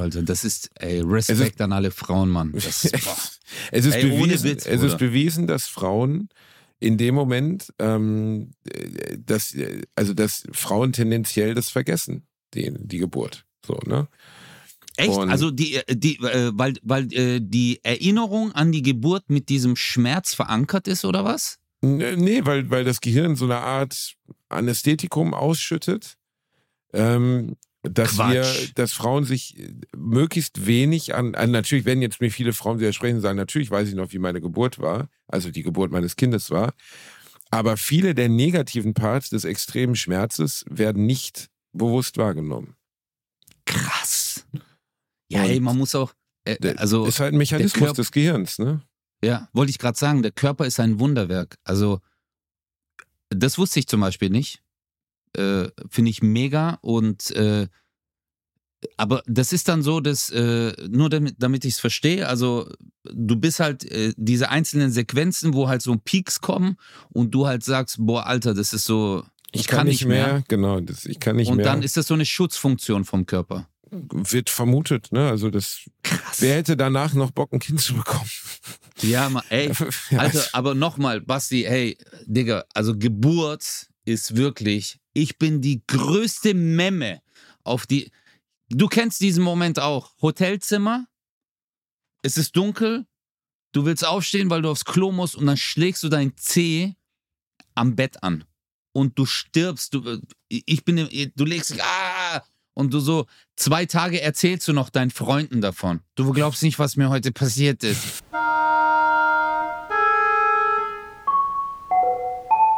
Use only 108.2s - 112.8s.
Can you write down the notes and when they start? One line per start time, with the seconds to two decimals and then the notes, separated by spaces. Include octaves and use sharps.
108.33 D#4 F5
109.90 G#4 A4 G#5
111.27 C#6
111.91 F#5
112.03 B4
112.51 A5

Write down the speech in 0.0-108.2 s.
Alter, das ist, ey, Respekt an alle Frauen, Mann. Das ist, boah. Es ist, Ey, bewiesen, Witz, es ist bewiesen, dass Frauen in dem Moment, ähm, äh, dass, also dass Frauen tendenziell das vergessen, die, die Geburt. So, ne? Echt? Und- also die, die, äh, weil, weil äh, die Erinnerung an die Geburt mit diesem Schmerz verankert ist, oder was? Nee, weil, weil das Gehirn so eine Art Anästhetikum ausschüttet, ähm, dass Quatsch. wir, dass Frauen sich möglichst wenig an, an, natürlich werden jetzt mir viele Frauen widersprechen und sagen, natürlich weiß ich noch, wie meine Geburt war, also die Geburt meines Kindes war, aber viele der negativen Parts des extremen Schmerzes werden nicht bewusst wahrgenommen. Krass. Ja, Und ey, man muss auch, äh, also, ist halt ein Mechanismus Körper- des Gehirns, ne? ja, wollte ich gerade sagen, der Körper ist ein Wunderwerk. Also, das wusste ich zum Beispiel nicht. Äh, Finde ich mega und äh, aber das ist dann so, dass äh, nur damit, damit ich es verstehe, also du bist halt äh, diese einzelnen Sequenzen, wo halt so Peaks kommen und du halt sagst, boah, Alter, das ist so, ich, kann, nicht mehr. genau, das, ich kann nicht und mehr. dann ist das so eine Schutzfunktion vom Körper. wird vermutet, ne? Also das, Krass. wer hätte danach noch Bock, ein Kind zu bekommen? Ja, ma, ey, Ja, Alter, aber nochmal, Basti, hey, Digga, also Geburt ist wirklich, ich bin die größte Memme auf die. Du kennst diesen Moment auch. Hotelzimmer, es ist dunkel, du willst aufstehen, weil du aufs Klo musst und dann schlägst du dein Zeh am Bett an. Und du stirbst, du, ich bin, du legst dich, ah, und du so, zwei Tage erzählst du noch deinen Freunden davon. Du glaubst nicht, was mir heute passiert ist.